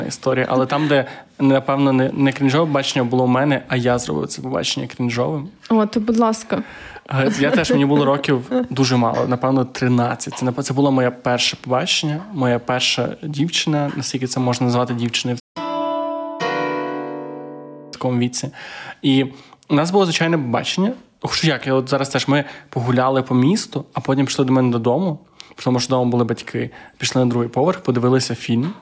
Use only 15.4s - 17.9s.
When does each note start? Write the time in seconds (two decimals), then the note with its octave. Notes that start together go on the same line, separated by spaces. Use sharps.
15.56 D4 E4
16.40 D3 A#3 B3 F#4 A#4